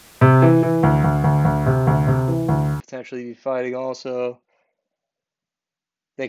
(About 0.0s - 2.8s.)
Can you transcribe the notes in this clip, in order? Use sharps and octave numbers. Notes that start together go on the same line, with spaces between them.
C3
E3
E3
D2
D2
D2
D2
C3
D2
C3
E3
D2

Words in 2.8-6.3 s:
potentially be fighting also. They